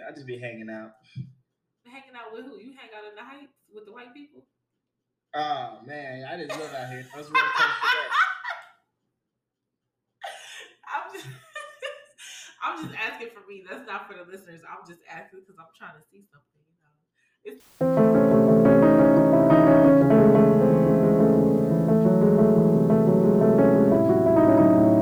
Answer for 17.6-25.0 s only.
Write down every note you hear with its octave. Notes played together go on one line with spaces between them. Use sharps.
E3 C4
E3 A3
C3 C#4
C3 A3
E3 A3
C3 C#4
C3 D#4
E3 C#4
E3 D#4
C3 E4
E3 D#4
E3 C#4
C#3 C#4
C#3 C#4
A3
C#3 G#3
E3 A3
C#3
C4
E3
C#3 G#3
E3 G#3
C#3 A3
C#3
C#3
E3
E3 A3
E3 F#3
E3 G#3
E3 A3
E3
C3
C3 A3
C3 F#3
C3 G#3
C3 A3
C3 C#4
C3 G#3
A2 E4
F#3 F#4
A2 E4
D#4
A2 C#4
F#3 D#4
A2